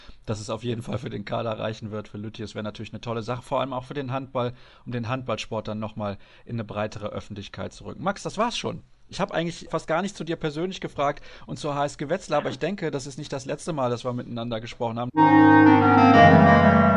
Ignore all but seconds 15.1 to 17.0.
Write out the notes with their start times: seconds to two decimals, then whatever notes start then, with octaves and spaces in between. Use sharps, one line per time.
15.16 G#2 D#3 C#4 D#4
15.64 C4 D4
15.81 B3 C#4
15.96 A#3 C4
16.13 F#2 C#3 E3 G#3 A#3
16.29 G3 A3
16.45 G#3 A#3
16.61 G3 A3